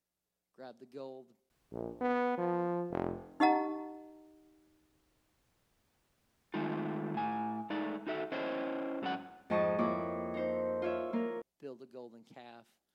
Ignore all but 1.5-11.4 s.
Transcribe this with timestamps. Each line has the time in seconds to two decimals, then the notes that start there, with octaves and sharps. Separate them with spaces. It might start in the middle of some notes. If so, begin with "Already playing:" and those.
1.72 A#1
2.01 B3
2.38 F3
2.91 F1
3.40 D#4 G4 D#5 F#5 A#5
6.54 D#3 G#3 A3 D#4 F4
7.14 A2 G#5
7.70 G#3 A3 D#4 D5
8.07 D#4 F#4 A4 E5
8.32 C#4 E4 C5 C#5 D#5
9.02 G#2 F#3 C#4 A4 D5 F#5
9.50 F2 G#2 D#5 A5 C#6 D#6
9.78 F2 A#3 E4 C#5 D6
10.34 D#4 C5
10.82 F4 C#5 E5
11.13 A#3 F4 A#4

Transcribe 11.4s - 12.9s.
build a golden calf,